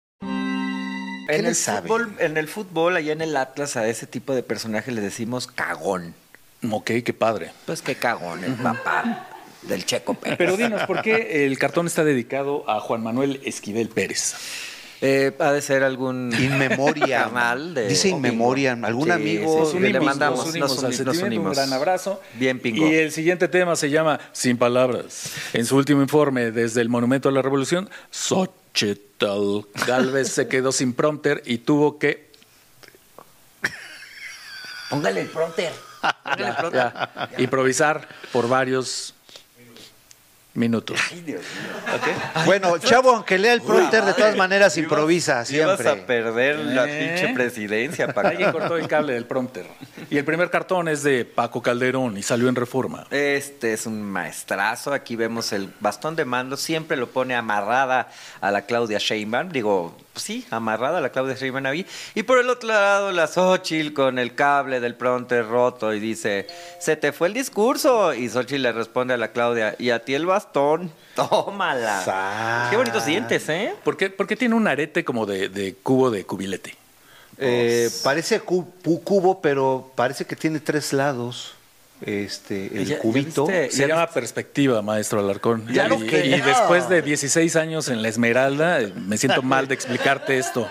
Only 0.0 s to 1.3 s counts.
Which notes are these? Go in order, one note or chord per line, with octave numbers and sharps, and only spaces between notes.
G3 C4 A#5 B6